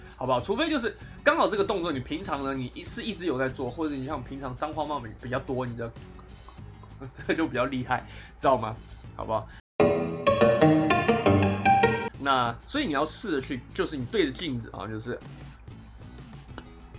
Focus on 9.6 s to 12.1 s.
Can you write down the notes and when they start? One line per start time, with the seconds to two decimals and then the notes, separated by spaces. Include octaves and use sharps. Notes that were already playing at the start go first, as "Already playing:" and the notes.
9.80 E2
10.27 C#5
10.41 A#2
10.62 D#3
10.90 F4
11.09 A#3
11.26 G2
11.43 G#5
11.66 G5
11.83 A#4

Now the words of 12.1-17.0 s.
那所以你要试着去，就是你对着镜子啊，就是